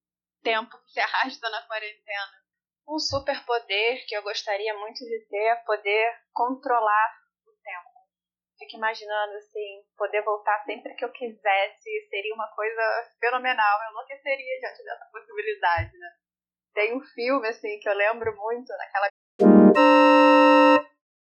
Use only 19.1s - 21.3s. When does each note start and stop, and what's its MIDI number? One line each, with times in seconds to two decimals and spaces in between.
19.41 19.69 55
19.41 19.69 56
19.41 19.69 58
19.41 19.69 63
19.41 19.69 65
19.76 20.76 62
19.76 20.76 72
19.76 20.76 82
19.76 20.76 88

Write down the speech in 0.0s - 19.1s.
tempo que se arrasta na quarentena. Um superpoder que eu gostaria muito de ter é poder controlar o tempo. Fico imaginando assim, poder voltar sempre que eu quisesse seria uma coisa fenomenal. Eu enlouqueceria diante dessa possibilidade, né? Tem um filme, assim, que eu lembro muito, naquela